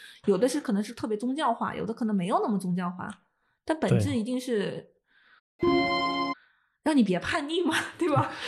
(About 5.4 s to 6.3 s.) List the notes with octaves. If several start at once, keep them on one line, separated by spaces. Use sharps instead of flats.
C#4 F4 C6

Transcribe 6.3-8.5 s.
让你别叛逆嘛，对吧？